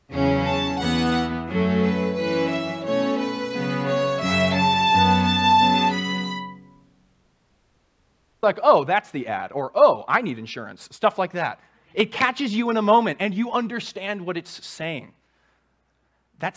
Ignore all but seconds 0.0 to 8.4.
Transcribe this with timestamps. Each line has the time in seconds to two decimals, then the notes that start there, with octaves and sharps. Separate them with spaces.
0.11 E2 C#3 F#3 C#4
0.45 A5
0.79 E2 E3 B3 F#5
1.48 F#2 F#3 A3 C#4
1.82 B4
2.16 F#2 E3 C#4 B4
2.50 E5
2.84 B2 A3 C#4 C#5
3.18 B4
3.53 C#3 F#3 B3
3.86 C#5
4.21 F#2 C#3 F#3 E5
4.55 A5
4.89 F#2 F#3 B3
5.23 A5
5.57 C#3 F#3 B3
5.92 B5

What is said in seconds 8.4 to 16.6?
like, oh, that's the ad, or oh, I need insurance, stuff like that. It catches you in a moment and you understand what it's saying. That